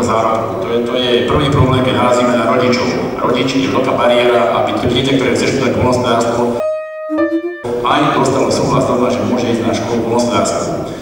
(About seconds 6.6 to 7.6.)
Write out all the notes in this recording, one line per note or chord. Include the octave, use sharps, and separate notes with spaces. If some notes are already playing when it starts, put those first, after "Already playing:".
Already playing: D#5
D#4
E4 D5
E4
F4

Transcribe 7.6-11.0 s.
aj dostalo súhlas toho, že môže ísť na školu polnospodárstva.